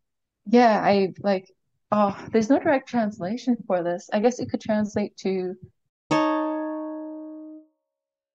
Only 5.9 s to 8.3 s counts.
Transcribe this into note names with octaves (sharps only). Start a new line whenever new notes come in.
D#4 C#5 A5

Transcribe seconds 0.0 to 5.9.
yeah, I like, oh, there's no direct translation for this. I guess it could translate to